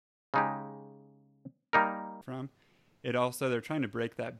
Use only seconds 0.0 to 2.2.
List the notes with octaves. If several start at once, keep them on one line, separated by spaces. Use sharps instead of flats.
C#3 G#3 D#4 G4
G3 A#3 D#4 A#4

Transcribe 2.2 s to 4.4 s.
from, it also they're trying to break that